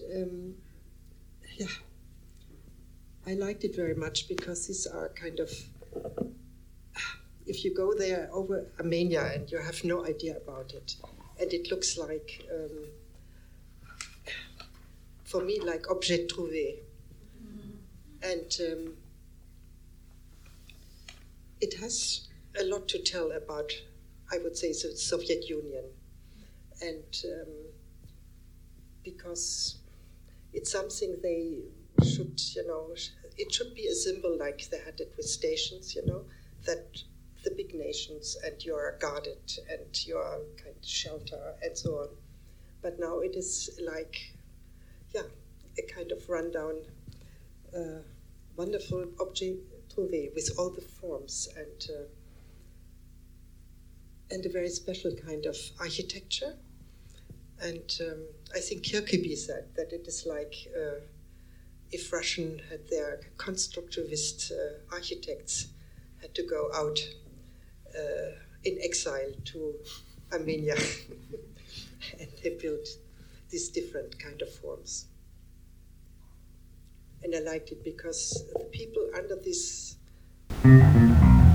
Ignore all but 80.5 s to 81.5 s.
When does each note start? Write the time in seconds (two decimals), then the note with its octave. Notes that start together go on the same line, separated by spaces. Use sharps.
80.64 C3
80.81 G1
80.95 A#2
81.09 D#1
81.22 B1
81.39 E1